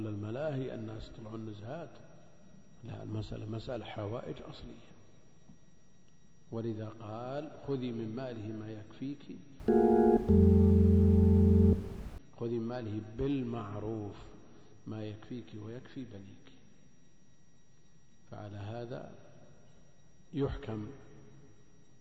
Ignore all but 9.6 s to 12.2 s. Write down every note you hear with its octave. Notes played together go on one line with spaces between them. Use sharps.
A3 A#3 F4 F#4 G#4
F2 G3 A3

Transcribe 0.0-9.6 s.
للملاهي الناس يطلعون النزهات لا المسألة مسألة حوائج أصلية. ولذا قال خذي من ماله ما يكفيك